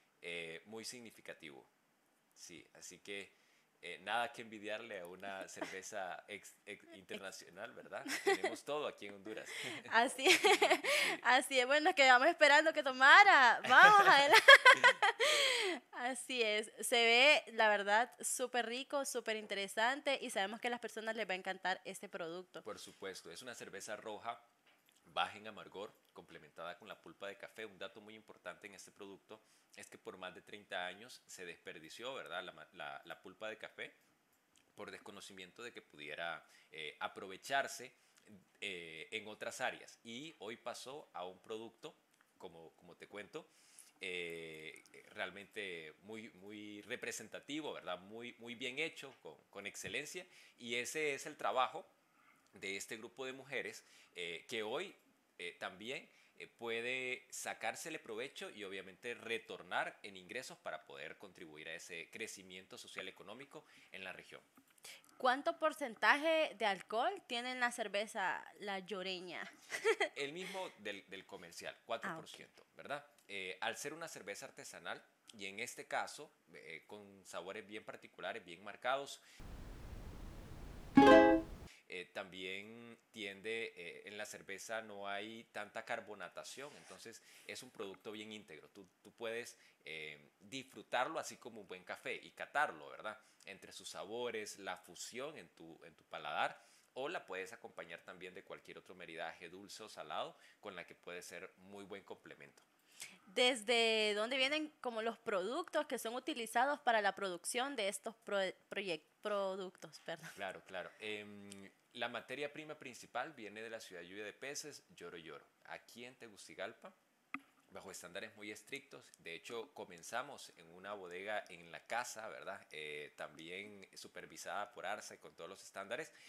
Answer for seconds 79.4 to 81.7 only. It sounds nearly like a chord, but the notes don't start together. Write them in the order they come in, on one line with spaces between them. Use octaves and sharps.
C#4 G#4 C5 E4